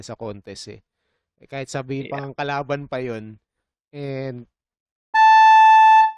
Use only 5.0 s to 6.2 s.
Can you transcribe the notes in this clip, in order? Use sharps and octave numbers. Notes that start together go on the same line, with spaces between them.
A5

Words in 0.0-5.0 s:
sa contest eh. Eh, Kahit sabihin Yeah. pang kalaban pa yun. And,